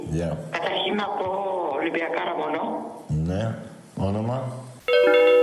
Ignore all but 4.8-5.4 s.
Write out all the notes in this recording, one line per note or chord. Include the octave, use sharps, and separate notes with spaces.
B4
D5
D#4 F#4
B4
B4